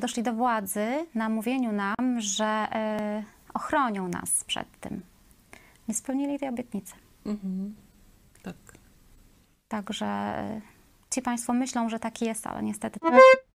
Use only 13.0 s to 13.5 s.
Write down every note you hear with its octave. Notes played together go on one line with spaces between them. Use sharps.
E4
B3
C5